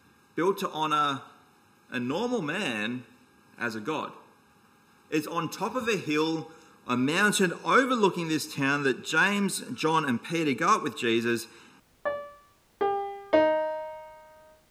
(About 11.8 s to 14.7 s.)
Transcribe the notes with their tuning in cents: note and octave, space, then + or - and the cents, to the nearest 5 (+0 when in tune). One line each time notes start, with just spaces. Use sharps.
D5 -25
G4 +30
D#4 +0